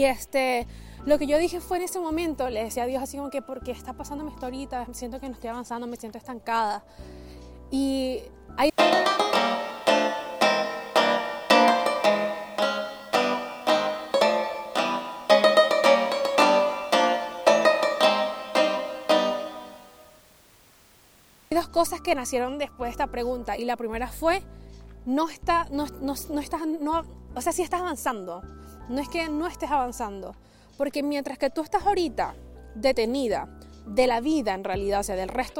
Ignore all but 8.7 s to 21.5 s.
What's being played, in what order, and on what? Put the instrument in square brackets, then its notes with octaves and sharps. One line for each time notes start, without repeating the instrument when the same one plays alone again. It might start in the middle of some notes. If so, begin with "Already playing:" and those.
[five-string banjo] E3 A3 C4 D#4 F4
F#4
G4
G#4
G3 A#3 C#4 A4
F3 A3 D4
E3 G#3 C4 A#4
E3 G3 A#3 D4
F3 A#3 D4 B4
C5
D5
E3 G#3
G#3 C#4
E3 G3 B3 D4
D#3 G#3 C4 D#4
C#5
F3 A3 D5
E3 G3 B3
G#3 C#4 D#5
D#5
D#5
D5
G3 A#3 C#4 D5
C#5
C#5
G3 B3 D4 D5
F3 A#3 D4
E3 A3 D5
D#5
D5
G#3 C4 D#4
G3 C4 D#4 C5
G3 B3 D#4